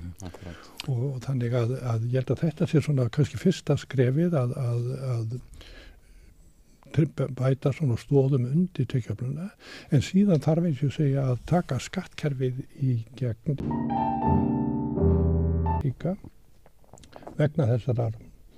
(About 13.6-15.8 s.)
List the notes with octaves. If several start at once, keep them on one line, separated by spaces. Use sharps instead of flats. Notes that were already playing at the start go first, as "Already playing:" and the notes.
Already playing: D2 C3 F3 A#3
A#5
G5
A5
D2 C3 G3 A#3 A5
E2 C3 G3
A5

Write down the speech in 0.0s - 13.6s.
Akkurat. og, og þannig að, að ég held að þetta sé svona kannski fyrsta skrefið að, að, að bæta svona stóðum undir tekjafluna en síðan þarf eins og segja að taka skattkerfið í gegn